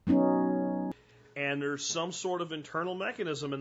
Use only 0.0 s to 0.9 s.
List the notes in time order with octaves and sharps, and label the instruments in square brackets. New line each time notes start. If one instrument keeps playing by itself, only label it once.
[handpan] F#3 B3 C#4 D#4